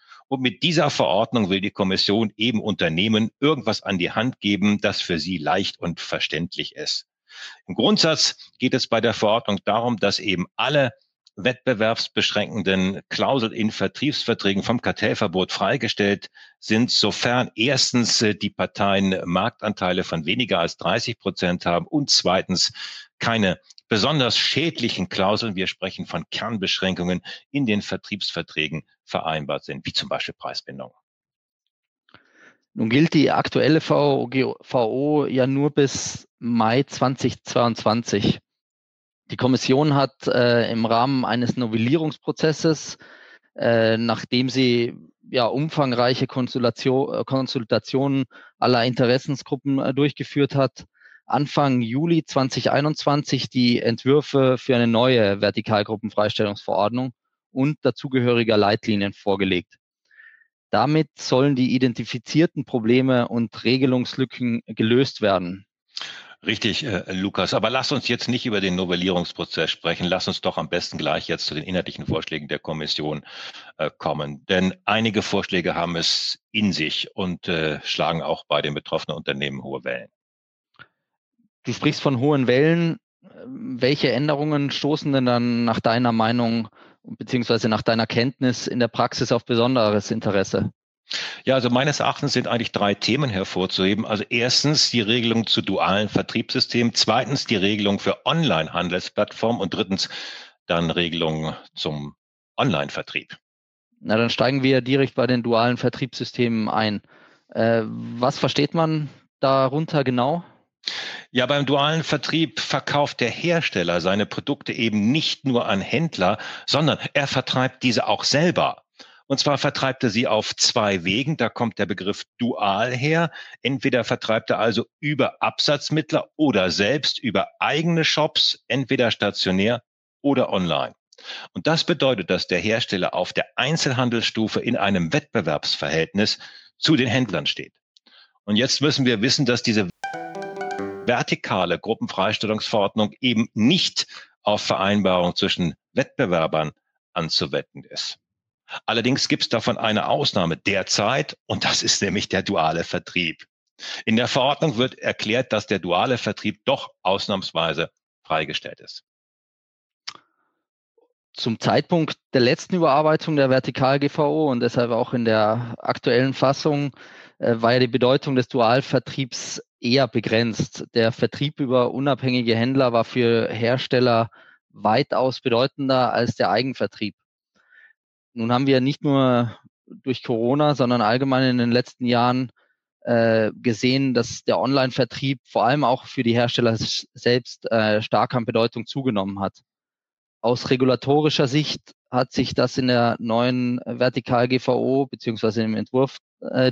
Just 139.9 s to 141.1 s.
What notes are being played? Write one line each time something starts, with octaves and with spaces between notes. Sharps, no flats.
G5
E3 F#5
G3
G5
G3 F#5
G5
G2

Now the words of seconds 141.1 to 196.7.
vertikale Gruppenfreistellungsverordnung eben nicht auf Vereinbarung zwischen Wettbewerbern anzuwenden ist. Allerdings gibt es davon eine Ausnahme derzeit, und das ist nämlich der duale Vertrieb. In der Verordnung wird erklärt, dass der duale Vertrieb doch ausnahmsweise freigestellt ist. Zum Zeitpunkt der letzten Überarbeitung der Vertikal-GVO und deshalb auch in der aktuellen Fassung äh, war ja die Bedeutung des Dualvertriebs eher begrenzt. Der Vertrieb über unabhängige Händler war für Hersteller weitaus bedeutender als der Eigenvertrieb. Nun haben wir nicht nur durch Corona, sondern allgemein in den letzten Jahren äh, gesehen, dass der Online-Vertrieb vor allem auch für die Hersteller selbst äh, stark an Bedeutung zugenommen hat. Aus regulatorischer Sicht hat sich das in der neuen Vertikal-GVO beziehungsweise im Entwurf äh,